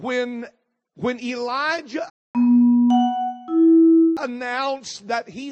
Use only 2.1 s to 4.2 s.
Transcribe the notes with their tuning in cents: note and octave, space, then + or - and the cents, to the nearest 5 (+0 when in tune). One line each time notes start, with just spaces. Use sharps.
B3 -40
F#5 +5
E4 -10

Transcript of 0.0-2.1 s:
when when Elijah